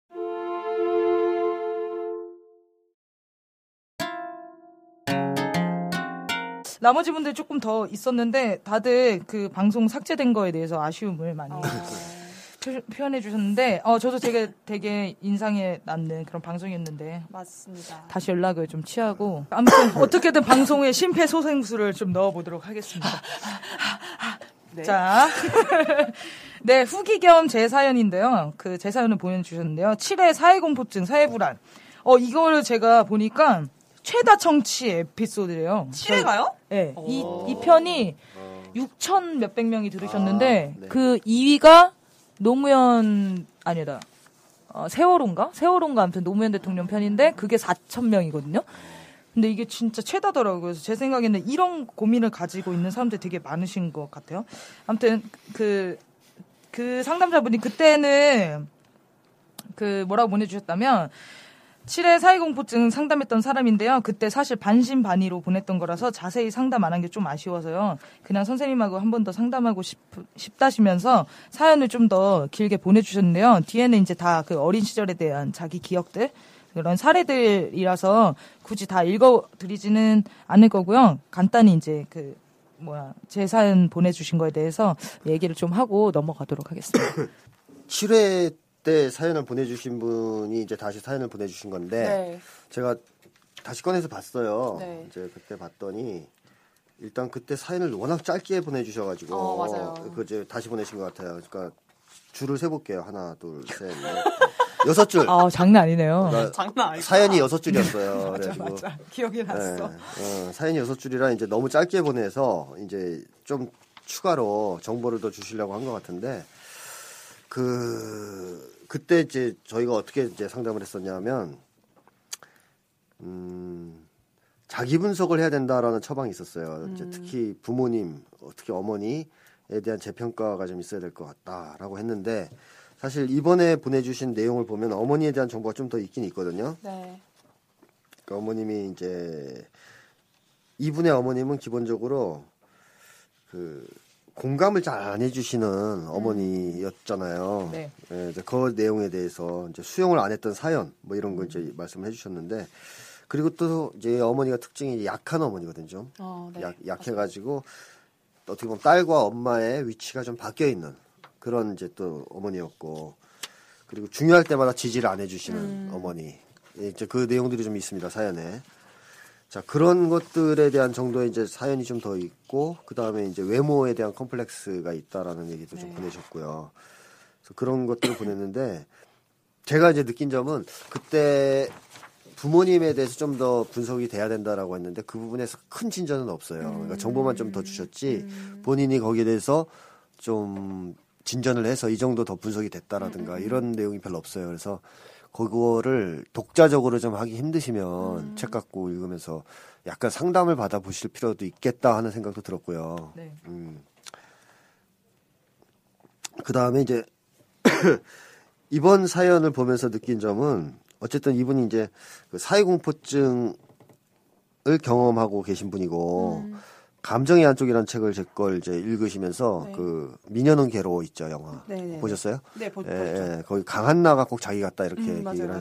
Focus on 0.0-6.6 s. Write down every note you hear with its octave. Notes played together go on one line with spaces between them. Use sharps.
F4 A4
E4 F4
C#3 F#3
D#4 G#4 A4
F3
C4 F#4
A#4 F5 F#5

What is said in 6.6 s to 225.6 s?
나머지 분들 조금 더 있었는데 다들 그 방송 삭제된 거에 대해서 아쉬움을 많이 표, 현해 주셨는데 어 저도 되게 되게 인상에 남는 그런 방송이었는데 맞습니다. 다시 연락을 좀 취하고 아무튼 어떻게든 방송에 심폐소생술을 좀 넣어 보도록 하겠습니다. 네. 자, 네 후기 겸 제 사연인데요. 그 제 사연을 보내 주셨는데요. 7회 사회공포증 사회불안. 어 이거를 제가 보니까 최다 청취 에피소드래요. 7회가요? 네, 이, 이 편이 6천 몇백 명이 들으셨는데 아, 네. 그 2위가 노무현 아니다. 어, 세월호인가? 세월호인가 아무튼 노무현 대통령 편인데 그게 4천 명이거든요. 근데 이게 진짜 최다더라고요. 그래서 제 생각에는 이런 고민을 가지고 있는 사람들이 되게 많으신 것 같아요. 아무튼 그, 그 상담자분이 그때는 그 뭐라고 보내주셨다면 7회 사회공포증 상담했던 사람인데요. 그때 사실 반신반의로 보냈던 거라서 자세히 상담 안 한 게 좀 아쉬워서요. 그냥 선생님하고 한 번 더 상담하고 싶, 싶다시면서 사연을 좀 더 길게 보내주셨는데요. 뒤에는 이제 다 그 어린 시절에 대한 자기 기억들, 그런 사례들이라서 굳이 다 읽어드리지는 않을 거고요. 간단히 이제 그, 뭐야, 제 사연 보내주신 거에 대해서 얘기를 좀 하고 넘어가도록 하겠습니다. 7회 그때 사연을 보내주신 분이 이제 다시 사연을 보내주신 건데 네. 제가 다시 꺼내서 봤어요. 네. 이제 그때 봤더니 일단 그때 사연을 워낙 짧게 보내주셔가지고 어, 맞아요. 그 이제 다시 보내신 것 같아요. 그러니까 줄을 세볼게요. 하나, 둘, 셋, 넷, 여섯 줄. 아, 장난 아니네요. 그러니까 장난 아니다. 사연이 여섯 줄이었어요. 맞아, 그래가지고 맞아. 기억이 났어. 네, 어, 사연이 여섯 줄이라 이제 너무 짧게 보내서 이제 좀 추가로 정보를 더 주시려고 한 것 같은데 그 그때 이제 저희가 어떻게 이제 상담을 했었냐면 음 자기 분석을 해야 된다라는 처방이 있었어요. 이제 특히 부모님, 어, 특히 어머니에 대한 재평가가 좀 있어야 될 것 같다라고 했는데 사실 이번에 보내주신 내용을 보면 어머니에 대한 정보가 좀 더 있긴 있거든요. 네. 그 어머님이 이제 이분의 어머님은 기본적으로 그 공감을 잘 안 해주시는 어머니였잖아요. 네. 예, 이제 그 내용에 대해서 이제 수용을 안 했던 사연 뭐 이런 거 이제 말씀을 해주셨는데 그리고 또 이제 어머니가 특징이 약한 어머니거든요. 좀 어, 네. 약, 약해가지고 어떻게 보면 딸과 엄마의 위치가 좀 바뀌어 있는 그런 이제 또 어머니였고 그리고 중요할 때마다 지지를 안 해주시는 어머니 예, 이제 그 내용들이 좀 있습니다 사연에 자 그런 것들에 대한 정도의 이제 사연이 좀 더 있고 그 다음에 이제 외모에 대한 컴플렉스가 있다라는 얘기도 좀 네. 보내셨고요 그래서 그런 것들을 보냈는데 제가 이제 느낀 점은 그때 부모님에 대해서 좀 더 분석이 돼야 된다라고 했는데 그 부분에서 큰 진전은 없어요. 그러니까 정보만 좀 더 주셨지 본인이 거기에 대해서 좀 진전을 해서 이 정도 더 분석이 됐다라든가 이런 내용이 별로 없어요. 그래서 그거를 독자적으로 좀 하기 힘드시면 책 갖고 읽으면서 약간 상담을 받아보실 필요도 있겠다 하는 생각도 들었고요. 네. 음. 그 다음에 이제 이번 사연을 보면서 느낀 점은 어쨌든 이분이 이제 그 사회공포증을 경험하고 계신 분이고 감정의 한쪽이라는 책을 제 걸 이제 읽으시면서 네. 그 미녀는 괴로워 있죠 영화 네네. 보셨어요? 네, 보, 예. 예, 거기 강한나가 꼭 자기 같다 이렇게 음, 맞아요, 얘기를 맞아요.